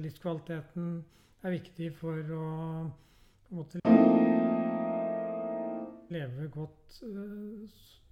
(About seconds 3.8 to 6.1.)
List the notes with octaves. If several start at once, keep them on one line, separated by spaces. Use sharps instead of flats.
F3 A3 A#3 C4 D#4 E4